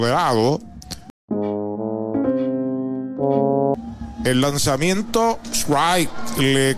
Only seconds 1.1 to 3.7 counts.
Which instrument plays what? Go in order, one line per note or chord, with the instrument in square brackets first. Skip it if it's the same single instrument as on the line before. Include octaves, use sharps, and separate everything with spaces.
[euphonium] G#2 [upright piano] G#3
[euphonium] A2
[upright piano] C#4
[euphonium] C3 [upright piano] C4
[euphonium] C#3 [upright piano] C4
[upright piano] A3
A3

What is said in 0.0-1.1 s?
de lado.